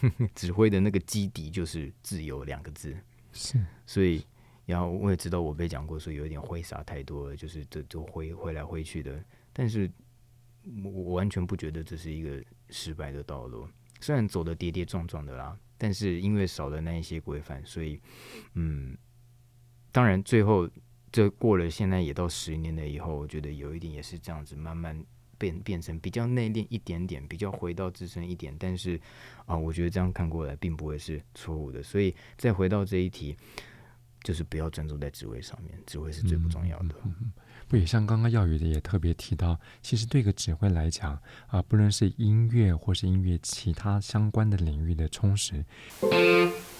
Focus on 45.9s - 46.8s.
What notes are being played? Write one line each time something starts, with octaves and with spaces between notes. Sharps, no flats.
A4 C5
F3